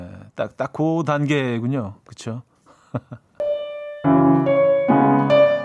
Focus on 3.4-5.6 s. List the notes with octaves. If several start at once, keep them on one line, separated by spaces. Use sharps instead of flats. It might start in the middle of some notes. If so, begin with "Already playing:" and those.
Already playing: D5
F#2 C#3 E3
C#5
C#3 G#3 B3
D5